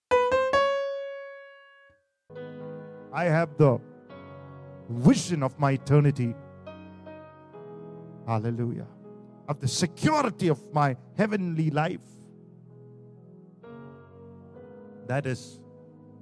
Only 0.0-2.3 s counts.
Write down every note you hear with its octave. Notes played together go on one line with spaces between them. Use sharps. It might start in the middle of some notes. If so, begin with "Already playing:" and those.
B4
C5
C#5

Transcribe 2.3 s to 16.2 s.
I have the vision of my eternity. Hallelujah. Of the security of my heavenly life. That is